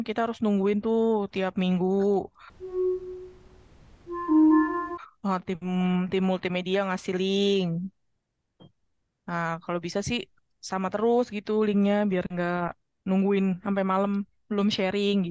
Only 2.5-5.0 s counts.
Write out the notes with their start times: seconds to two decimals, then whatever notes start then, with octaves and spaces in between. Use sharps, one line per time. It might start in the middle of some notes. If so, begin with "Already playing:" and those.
2.61 F#4
4.07 F4
4.28 D#4
4.50 F4
4.70 F4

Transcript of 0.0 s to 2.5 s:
kita harus nungguin tuh tiap minggu